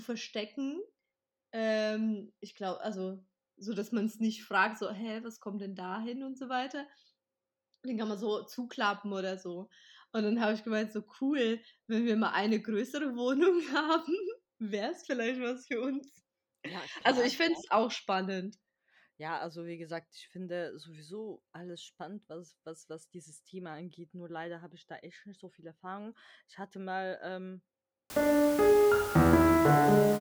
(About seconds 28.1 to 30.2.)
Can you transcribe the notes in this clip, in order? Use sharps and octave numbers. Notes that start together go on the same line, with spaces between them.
D4
G#4
F6
E2
E4
D3
G#3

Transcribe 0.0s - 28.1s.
verstecken. Ähm, ich glaube, also so, dass man es nicht fragt, so, hä, was kommt denn da hin und so weiter. Den kann man so zuklappen oder so. Und dann habe ich gemeint, so cool, wenn wir mal eine größere Wohnung haben, wäre es vielleicht was für uns. Ja, Also ich finde es auch spannend. Ja, also wie gesagt, ich finde sowieso alles spannend, was, was, was dieses Thema angeht. Nur leider habe ich da echt nicht so viel Erfahrung. Ich hatte mal ähm,